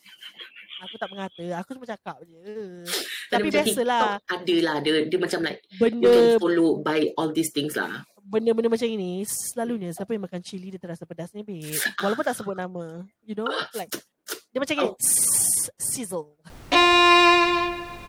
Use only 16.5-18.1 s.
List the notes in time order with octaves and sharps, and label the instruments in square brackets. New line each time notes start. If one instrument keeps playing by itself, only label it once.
[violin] F4